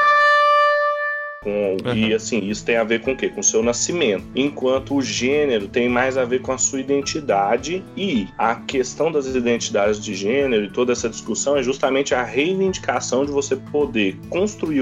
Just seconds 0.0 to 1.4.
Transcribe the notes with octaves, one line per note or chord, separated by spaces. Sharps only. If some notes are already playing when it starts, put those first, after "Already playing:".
Already playing: D5